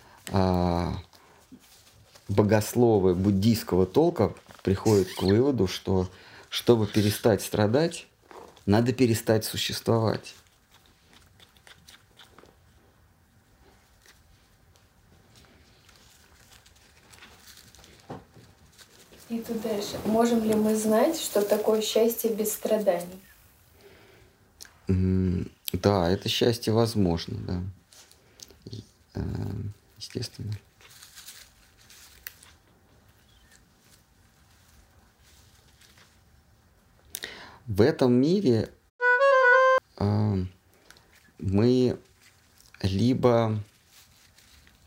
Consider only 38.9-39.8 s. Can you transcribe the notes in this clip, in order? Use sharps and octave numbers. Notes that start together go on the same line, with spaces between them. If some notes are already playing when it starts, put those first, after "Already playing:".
B4
C#5
C5
B4
C5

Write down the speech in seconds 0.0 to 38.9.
а, богословы буддийского толка приходят к выводу, что чтобы перестать страдать, надо перестать существовать. И тут дальше. Можем ли мы знать, что такое счастье без страданий? Да, это счастье возможно, да. Естественно. В этом мире